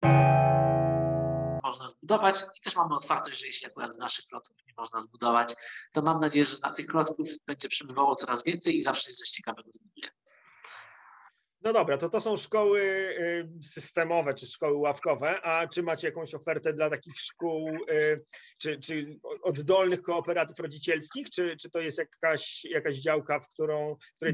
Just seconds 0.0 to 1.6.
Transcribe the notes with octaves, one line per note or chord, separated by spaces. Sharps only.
E2 C#3 E5 G5 C#7 D#7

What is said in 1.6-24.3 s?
można zbudować i też mamy otwartość, że jeśli akurat z naszych klocków nie można zbudować, to mam nadzieję, że na tych klocków będzie przybywało coraz więcej i zawsze coś ciekawego zbuduje. No dobra, to to są szkoły y, systemowe czy szkoły ławkowe, a czy macie jakąś ofertę dla takich szkół, y, czy, czy oddolnych kooperatów rodzicielskich, czy, czy to jest jakaś, jakaś działka, w którą, której